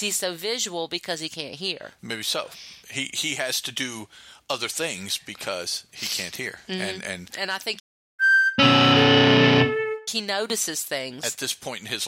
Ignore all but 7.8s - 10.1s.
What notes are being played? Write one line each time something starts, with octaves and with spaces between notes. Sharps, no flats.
G6
B2 C#4 E6
A4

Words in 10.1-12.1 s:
he notices things at this point in his